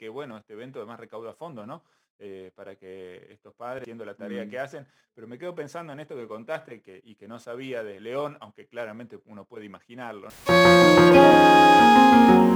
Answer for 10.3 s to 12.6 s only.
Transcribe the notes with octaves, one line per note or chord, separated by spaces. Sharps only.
F3 C#5
F3
D#3
F3
C#4 G#4
D#4
C#4
A#3
C4
A#3
F#3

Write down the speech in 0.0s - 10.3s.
que, bueno, este evento además recauda fondos, ¿no? Eh, para que estos padres haciendo la tarea que hacen. Pero me quedo pensando en esto que contaste que, y que no sabía de León, aunque claramente uno puede imaginarlo,